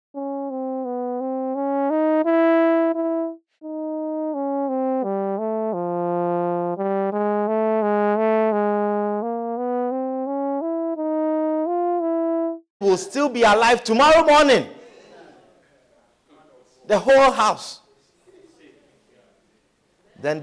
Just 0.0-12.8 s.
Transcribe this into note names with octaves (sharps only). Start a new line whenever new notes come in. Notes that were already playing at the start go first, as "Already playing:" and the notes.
C#4
C4
B3
C4
C#4
D#4
E4
E4
D#4
C#4
C4
G3
A3
F3
G3
G#3
A3
G#3
A3
G#3
A#3
B3
C4
C#4
E4
D#4
F4
E4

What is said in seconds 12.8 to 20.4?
will still be alive tomorrow morning. The whole house. Then